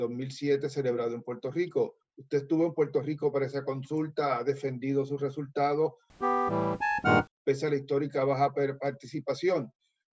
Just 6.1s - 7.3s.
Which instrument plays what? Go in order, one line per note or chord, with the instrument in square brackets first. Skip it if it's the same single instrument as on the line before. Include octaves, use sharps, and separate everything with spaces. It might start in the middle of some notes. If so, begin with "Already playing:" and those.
[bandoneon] B3 G4
A2 E3 G3
G#5 A5
G2 A#2 D#3 G#3 F#5 F6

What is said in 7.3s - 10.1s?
pese a la histórica baja participación.